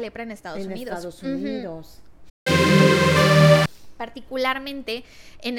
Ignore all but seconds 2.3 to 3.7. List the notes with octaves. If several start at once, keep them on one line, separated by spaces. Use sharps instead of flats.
F2 D#3 G3 C5
D#2 D#3 G3 D5